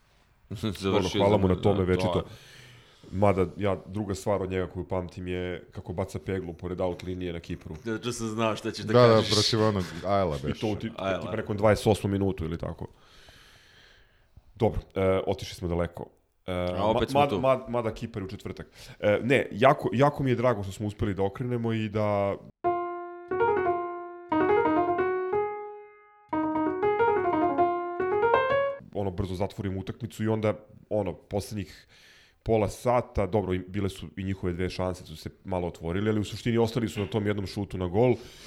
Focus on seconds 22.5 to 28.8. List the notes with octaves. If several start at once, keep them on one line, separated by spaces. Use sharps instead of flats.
F4
F#4
A#4
G#4
F#4
F4
D#4
F#4
G#4
A#4
D#4
F4
F4
F#4
G#4
D#4
D#4
D#4
F#4
G#4
A#4
G#4
F#4
F4
D#4
F4
C#4
F4
F#4
G#4
A#4
C5
C#5